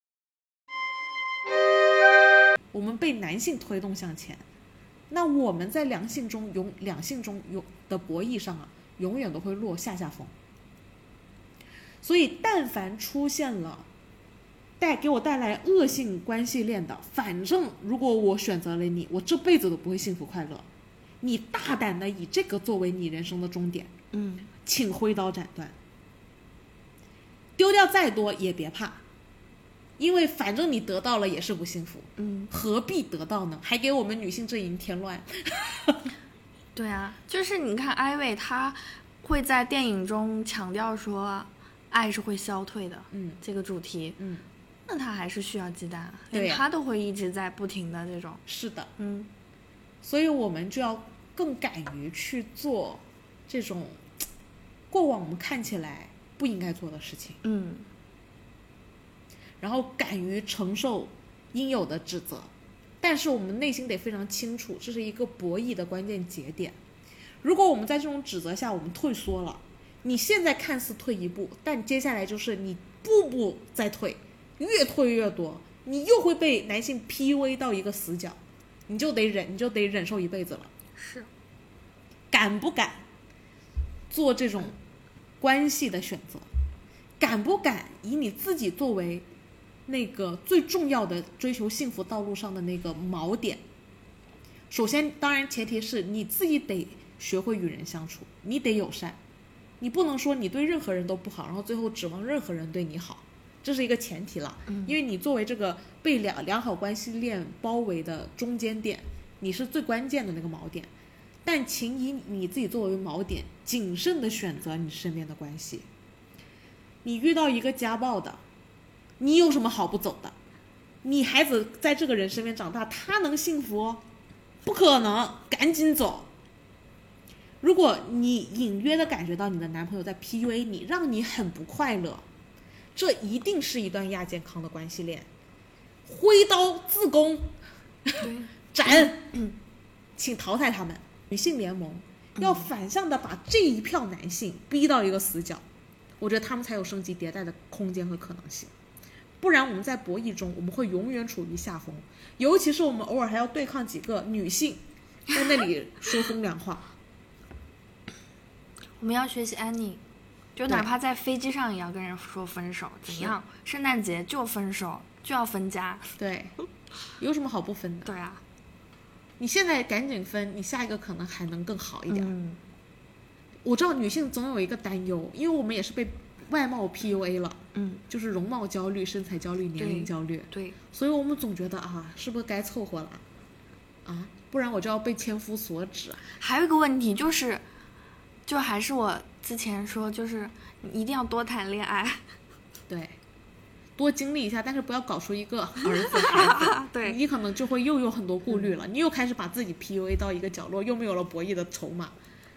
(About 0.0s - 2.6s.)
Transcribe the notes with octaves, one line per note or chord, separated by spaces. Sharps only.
C6
G4 C5 D#5
G5